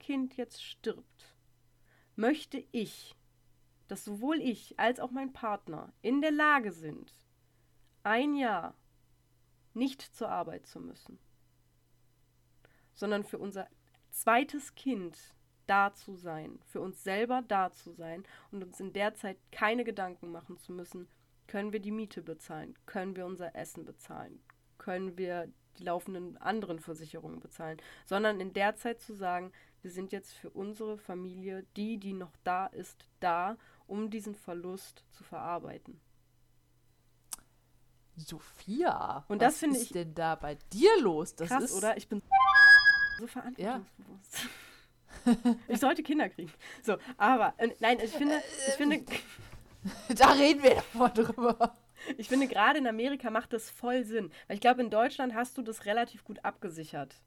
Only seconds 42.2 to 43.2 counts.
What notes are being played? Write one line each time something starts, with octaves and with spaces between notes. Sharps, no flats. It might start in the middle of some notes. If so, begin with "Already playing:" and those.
G5
C6
D6
G#6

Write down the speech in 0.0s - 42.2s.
Kind jetzt stirbt, möchte ich, dass sowohl ich als auch mein Partner in der Lage sind, ein Jahr nicht zur Arbeit zu müssen, sondern für unser zweites Kind da zu sein, für uns selber da zu sein und uns in der Zeit keine Gedanken machen zu müssen, können wir die Miete bezahlen, können wir unser Essen bezahlen, können wir die laufenden anderen Versicherungen bezahlen, sondern in der Zeit zu sagen, wir sind jetzt für unsere Familie, die, die noch da ist, da, um diesen Verlust zu verarbeiten. Sophia, Und das was ist ich- denn da bei dir los? Das Krass, ist, oder? Ich bin